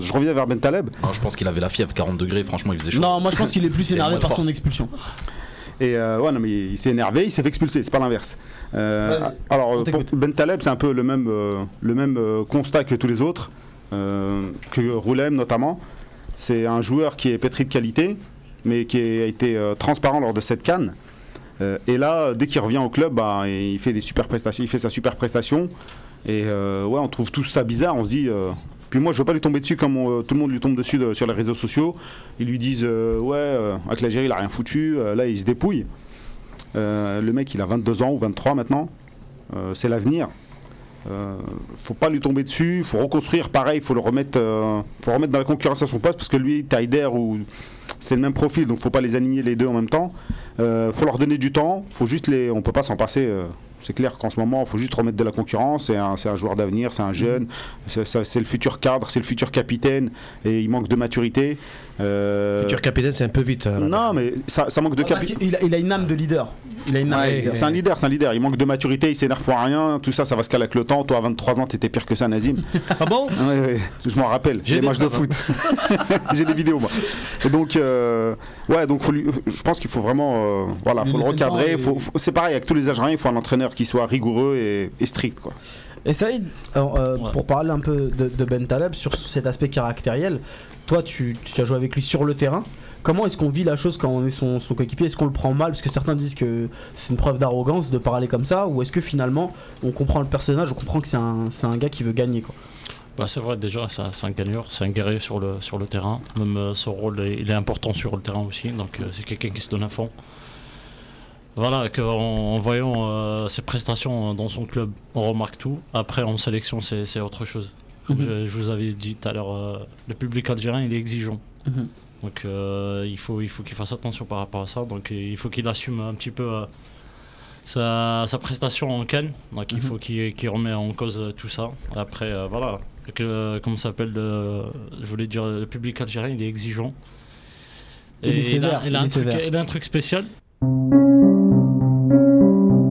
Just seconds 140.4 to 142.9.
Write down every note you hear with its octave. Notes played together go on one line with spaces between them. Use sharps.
C3
C#4
G3
C3
C3
C#4
G3
C3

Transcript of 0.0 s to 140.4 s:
Je reviens vers Ben Taleb. Non, je pense qu'il avait la fièvre, 40 degrés, franchement, il faisait chaud. Non, moi je pense qu'il est plus énervé par son expulsion. Et euh, ouais, non, mais il s'est énervé, il s'est fait expulser, c'est pas l'inverse. Euh, alors, pour. Ben Taleb, c'est un peu le même, euh, le même constat que tous les autres, que Roulem notamment. C'est un joueur qui est pétri de qualité, mais qui a été transparent lors de cette canne. Et là, dès qu'il revient au club, bah, il fait des super prestations, il fait sa super prestation. Et ouais, on trouve tout ça bizarre. On se dit. Euh, puis moi, je veux pas lui tomber dessus comme euh, tout le monde lui tombe dessus de- sur les réseaux sociaux. Ils lui disent euh, ouais, euh, avec l'Algérie, il a rien foutu. Euh, là, il se dépouille. Euh, le mec, il a 22 ans ou 23 maintenant. Euh, c'est l'avenir. Euh, faut pas lui tomber dessus. Faut reconstruire. Pareil, faut le remettre. euh, faut remettre dans la concurrence à son poste parce que lui, Taider ou c'est le même profil, donc faut pas les aligner les deux en même temps. Euh, faut leur donner du temps. Faut juste les. On peut pas s'en passer. C'est clair qu'en ce moment, il faut juste remettre de la concurrence. C'est un, c'est un joueur d'avenir, c'est un jeune. C'est, ça- c'est le futur cadre, c'est le futur capitaine. Et il manque de maturité. Euh, Futur capitaine, c'est un peu vite. là. non, mais ça, ça manque de a, il a une âme de leader. Il a une Ouais, c'est un leader, c'est un leader. Il manque de maturité, il s'énerve pour rien. Tout ça, ça va se caler avec le temps. Toi, à 23 ans, t'étais pire que ça, Nazim. Ah bon Ouais, ouais, je m'en rappelle. J'ai des matchs de preuves. foot. J'ai des vidéos, moi. Et donc, euh, ouais, donc faut lui- je pense qu'il faut vraiment, euh, voilà, faut le recadrer. et- Faut, faut- c'est pareil avec tous les Algériens, il faut un entraîneur qui soit rigoureux et, et strict, quoi. Et Saïd, alors, euh, Ouais. pour parler un peu de, de Ben Taleb sur cet aspect caractériel, toi tu, tu as joué avec lui sur le terrain. Comment est-ce qu'on vit la chose quand on est son, son coéquipier? Est-ce qu'on le prend mal? Parce que certains disent que c'est une preuve d'arrogance de parler comme ça. Ou est-ce que finalement on comprend le personnage, on comprend que c'est un, gars qui veut gagner quoi? Bah, c'est vrai, déjà, c'est un, un gagneur, c'est un guerrier sur le, sur le terrain. Même euh, son rôle, est- il est important sur le terrain aussi. Donc, euh, c'est quelqu'un qui se donne à fond. Voilà, que en, en voyant euh, ses prestations dans son club, on remarque tout. Après, en sélection, c'est autre chose. Comme Mhm. je, je vous avais dit tout à l'heure, le public algérien, il est exigeant. Mhm. Donc, euh, il faut il faut qu'il fasse attention par rapport à ça. Donc, euh, il faut qu'il assume un petit peu euh, sa, sa prestation en Cannes. Donc, il Mhm. faut qu'il qu'il remet en cause tout ça. Après, euh, voilà, Que, comment ça s'appelle le- Je voulais dire, le public algérien, il est exigeant. Il est a, il a il un truc, sévère. il a un truc spécial.